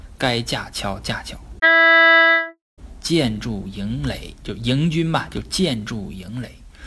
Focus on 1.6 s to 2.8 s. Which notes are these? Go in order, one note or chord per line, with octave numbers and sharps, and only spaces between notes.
E4